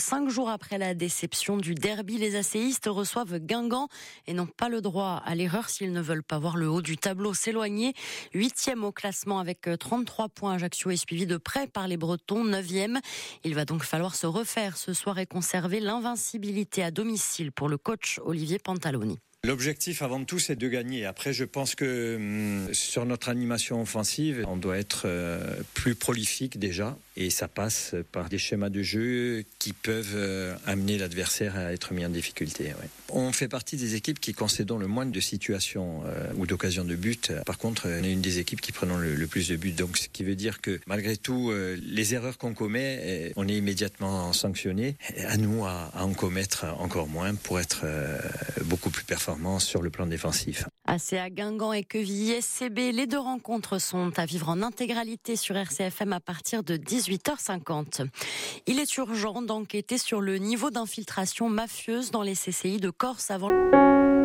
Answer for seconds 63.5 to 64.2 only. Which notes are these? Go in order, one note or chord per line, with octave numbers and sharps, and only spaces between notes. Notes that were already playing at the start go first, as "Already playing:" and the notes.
Already playing: F#4
C#4